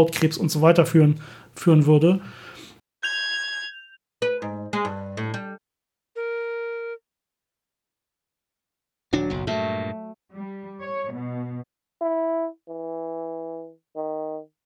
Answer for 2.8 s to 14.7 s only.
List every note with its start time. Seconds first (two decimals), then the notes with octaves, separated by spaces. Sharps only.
3.03 G6 G#6 F7
4.22 B4
4.42 G#2
4.73 G#3
4.85 G2
5.17 A2
5.34 G3
6.16 A#4
9.13 D#1 F#3 D4
9.30 F#1 B1
9.47 G2 A#2 A3
10.33 G3
10.82 C#5
11.13 B2
12.01 E4
12.69 E3
13.96 D#3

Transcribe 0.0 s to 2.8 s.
Hautkrebs und so weiter führen, führen würde.